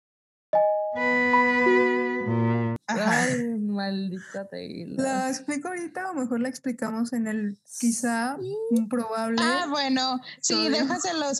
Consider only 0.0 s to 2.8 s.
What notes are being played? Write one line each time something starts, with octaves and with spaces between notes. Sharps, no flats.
D#5 G#5
B3 B4
B5
F#4
A#2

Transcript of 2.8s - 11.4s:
Ajá. Ay, maldita Taylor. ¿La explico ahorita o mejor la explicamos en el quizá un probable? Ah, bueno, sí, déjaselos